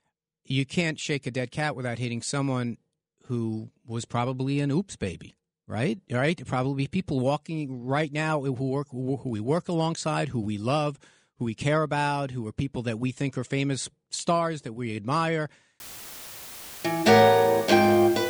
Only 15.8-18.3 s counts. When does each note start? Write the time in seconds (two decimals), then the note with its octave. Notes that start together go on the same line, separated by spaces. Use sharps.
16.84 E3
17.06 E2 A2 G4 A#4 C#5 F#5
17.68 F2 G#2 F3 F4 G5
18.16 B4